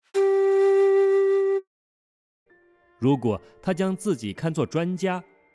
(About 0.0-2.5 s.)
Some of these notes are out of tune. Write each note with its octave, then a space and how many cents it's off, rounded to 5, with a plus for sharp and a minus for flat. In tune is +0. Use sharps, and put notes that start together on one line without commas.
G4 -5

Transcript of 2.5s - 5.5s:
如果他将自己看作专家，